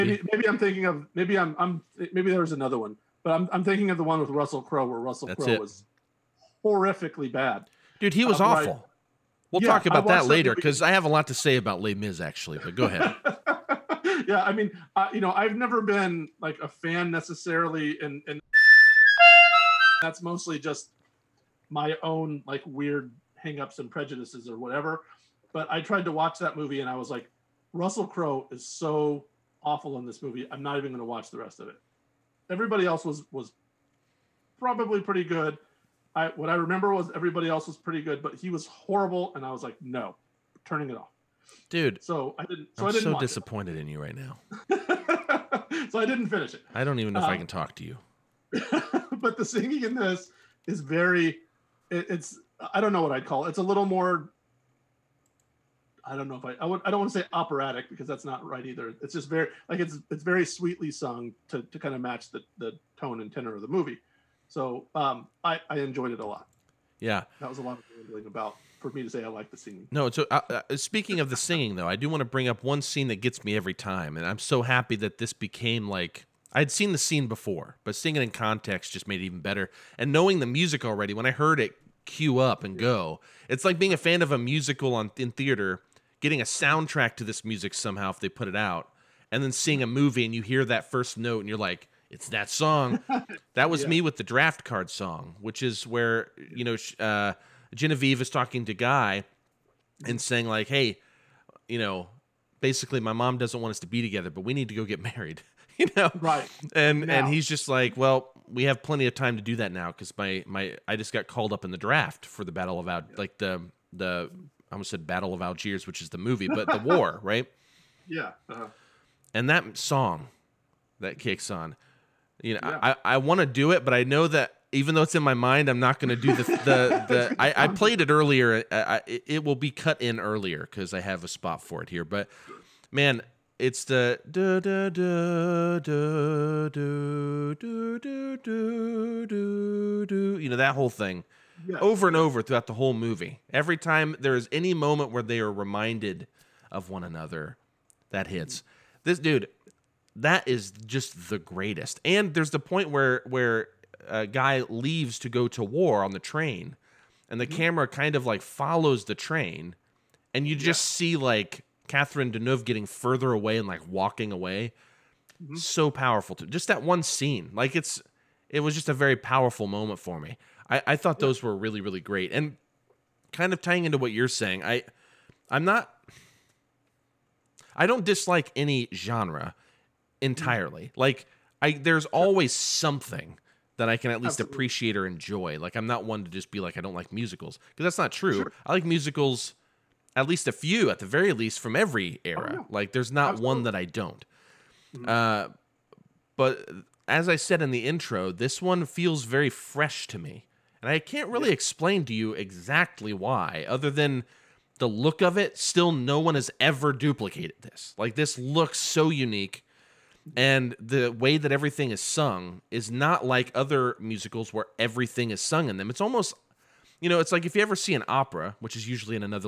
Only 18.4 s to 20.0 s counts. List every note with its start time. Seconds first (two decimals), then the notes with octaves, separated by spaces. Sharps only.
18.54 A6
19.05 G#6
19.19 F5
19.52 E6
19.80 G6